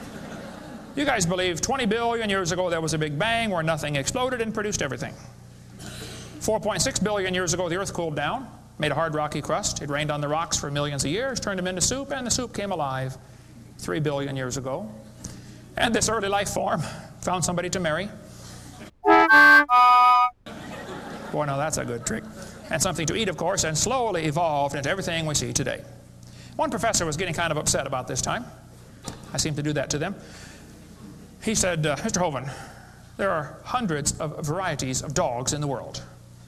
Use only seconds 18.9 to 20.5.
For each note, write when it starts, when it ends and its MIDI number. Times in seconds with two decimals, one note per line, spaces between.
19.05 19.22 64
19.05 19.22 68
19.05 19.22 78
19.05 19.22 81
19.29 19.57 62
19.29 19.57 81
19.29 19.57 85
19.29 19.57 91
19.69 20.24 78
19.69 20.24 83
19.69 20.24 87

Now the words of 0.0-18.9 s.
You guys believe 20 billion years ago there was a big bang where nothing exploded and produced everything. 4.6 billion years ago the earth cooled down, made a hard rocky crust. It rained on the rocks for millions of years, turned them into soup, and the soup came alive 3 billion years ago. And this early life form found somebody to marry.